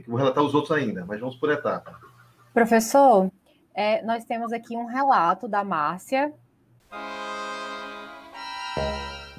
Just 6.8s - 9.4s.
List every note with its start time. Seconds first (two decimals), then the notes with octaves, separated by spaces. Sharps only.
6.92 G#3 C#4 E4 C5 F5 D#6
8.34 G5 A#5 B5 E6 F6
8.77 C#2